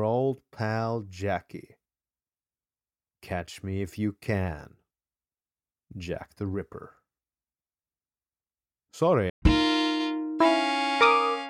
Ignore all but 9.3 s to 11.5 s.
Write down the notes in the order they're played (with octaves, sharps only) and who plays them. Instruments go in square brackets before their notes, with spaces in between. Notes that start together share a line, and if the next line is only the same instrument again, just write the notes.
[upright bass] D#4 [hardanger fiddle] F4 A#4
[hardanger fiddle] C#4 F5 [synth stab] E4
[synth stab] A#4 D6 D#6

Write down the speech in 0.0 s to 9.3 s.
old pal Jackie. Catch me if you can. Jack the Ripper. Sorry